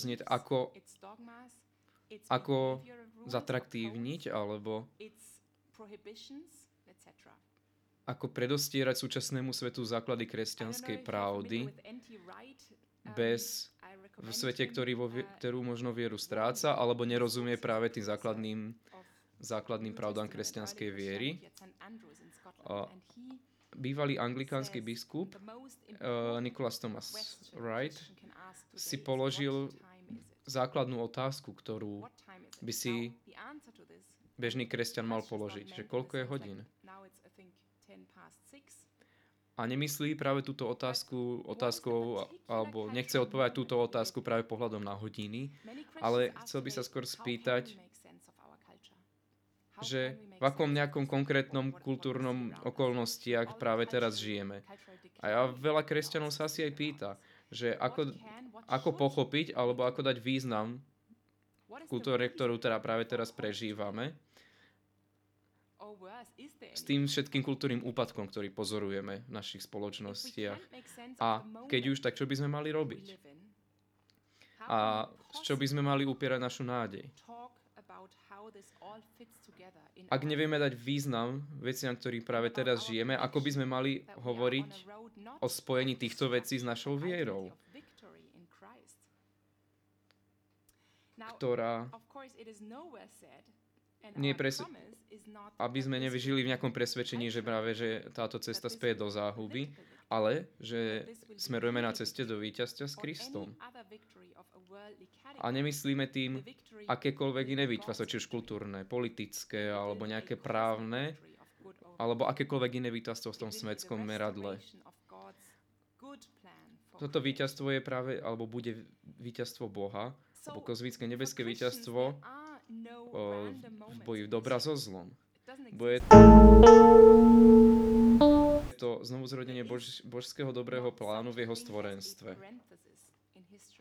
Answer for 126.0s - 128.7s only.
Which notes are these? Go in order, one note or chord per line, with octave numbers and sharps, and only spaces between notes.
A1 A2 G#3 A4
A#3 A4
D4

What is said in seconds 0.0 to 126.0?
znieť ako, ako zatraktívniť alebo ako predostierať súčasnému svetu základy kresťanskej pravdy um, bez v svete, ktorý vo, ktorú možno vieru stráca alebo nerozumie práve tým základným, základným pravdám kresťanskej viery. A bývalý anglikánsky biskup uh, Nicholas Thomas Wright si položil základnú otázku, ktorú by si bežný kresťan mal položiť, že koľko je hodín. A nemyslí práve túto otázku otázkou, alebo nechce odpovedať túto otázku práve pohľadom na hodiny, ale chcel by sa skôr spýtať, že v akom nejakom konkrétnom kultúrnom okolnostiach práve teraz žijeme. A ja veľa kresťanov sa asi aj pýta, že ako, ako pochopiť alebo ako dať význam kultúre, ktorú teda práve teraz prežívame s tým všetkým kultúrnym úpadkom, ktorý pozorujeme v našich spoločnostiach. A keď už, tak čo by sme mali robiť? A čo by sme mali upierať našu nádej? Ak nevieme dať význam veciam, ktorý práve teraz žijeme, ako by sme mali hovoriť o spojení týchto vecí s našou vierou, ktorá nie pres... aby sme nevyžili v nejakom presvedčení, že práve že táto cesta spie do záhuby, ale že smerujeme na ceste do víťazstva s Kristom. A nemyslíme tým akékoľvek iné víťazstvo, či už kultúrne, politické, alebo nejaké právne, alebo akékoľvek iné víťazstvo v tom svetskom meradle. Toto víťazstvo je práve, alebo bude víťazstvo Boha, alebo kozmické nebeské víťazstvo, v boji dobra so zlom. Bude